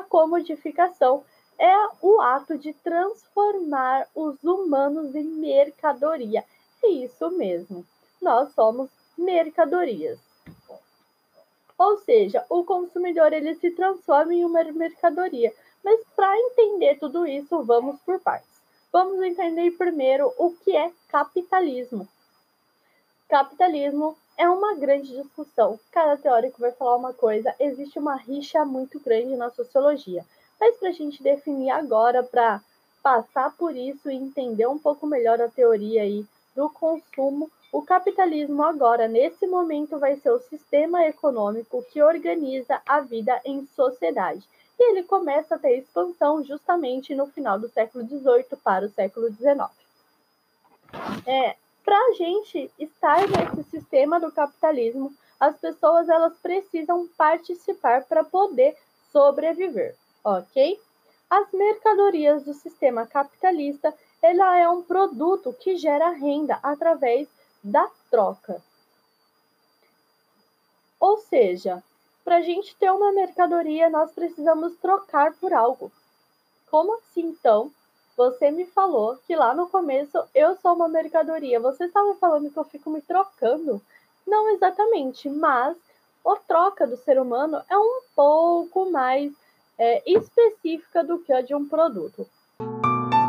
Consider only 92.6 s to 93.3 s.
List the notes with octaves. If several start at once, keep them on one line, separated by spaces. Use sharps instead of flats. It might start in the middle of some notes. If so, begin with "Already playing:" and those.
Already playing: B2 A3
B2 D6
A5